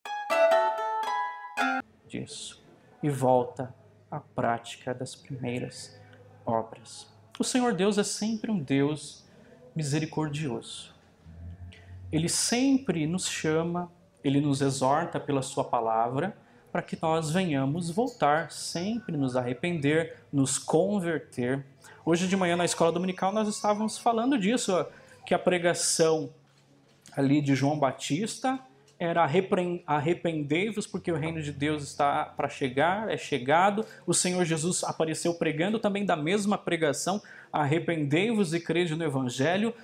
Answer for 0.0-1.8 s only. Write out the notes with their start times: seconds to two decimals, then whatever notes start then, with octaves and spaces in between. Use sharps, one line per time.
0.05 G#5
0.30 D4 E4 E5 F#5
0.51 F#4 A4 E6
0.78 A4
1.03 G#5 B5
1.57 C4 F5 F#5 G#5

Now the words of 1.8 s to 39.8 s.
disso e volta à prática das primeiras obras. O Senhor Deus é sempre um Deus misericordioso. Ele sempre nos chama, ele nos exorta pela Sua palavra para que nós venhamos voltar, sempre nos arrepender, nos converter. Hoje de manhã na escola dominical nós estávamos falando disso, que a pregação ali de João Batista era arrependei-vos porque o reino de Deus está para chegar, é chegado. O Senhor Jesus apareceu pregando também da mesma pregação, arrependei-vos e crede no evangelho.